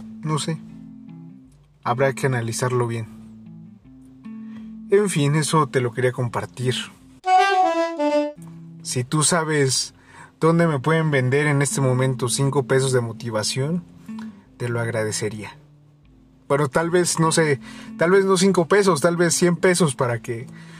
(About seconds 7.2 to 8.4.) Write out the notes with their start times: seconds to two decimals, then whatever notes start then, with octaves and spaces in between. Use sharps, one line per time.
7.26 F#4
7.38 G4
7.51 F#4
7.63 E4
7.75 E4
7.98 D4
8.10 D4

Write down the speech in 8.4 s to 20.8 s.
Si tú sabes dónde me pueden vender en este momento 5 pesos de motivación, te lo agradecería. Pero tal vez, no sé, tal vez no 5 pesos, tal vez 100 pesos para que